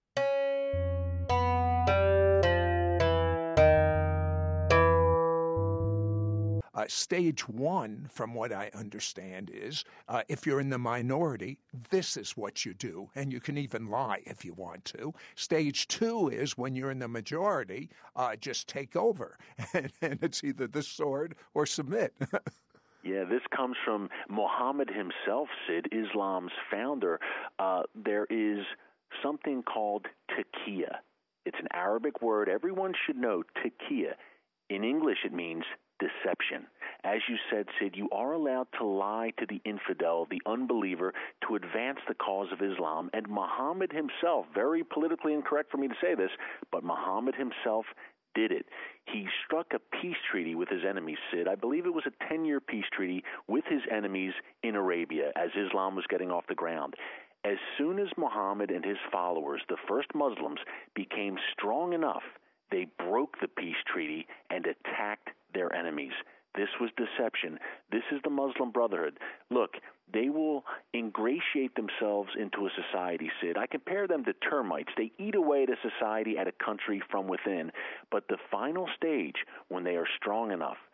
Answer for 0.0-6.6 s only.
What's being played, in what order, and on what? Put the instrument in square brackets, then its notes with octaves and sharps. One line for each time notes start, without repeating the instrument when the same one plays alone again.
[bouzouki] C#4
[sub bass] F2
[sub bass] F2 [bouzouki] B3
[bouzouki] G3
F3
E3
[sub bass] E2 [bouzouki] D#3
[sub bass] F2
F2
[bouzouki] E3
[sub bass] G2
G2
G#2